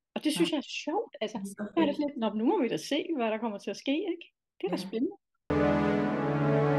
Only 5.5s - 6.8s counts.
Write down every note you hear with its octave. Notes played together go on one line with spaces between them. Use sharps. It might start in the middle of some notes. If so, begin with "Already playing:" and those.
Already playing: E2 D3 G#3 B3 D4
E2 D3 A3 C#4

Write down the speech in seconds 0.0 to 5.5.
Og det synes jeg er sjovt. Altså, så er det lidt, Nå, nu må vi da se, hvad der kommer til at ske, ikke? Det er da Ja. spændende.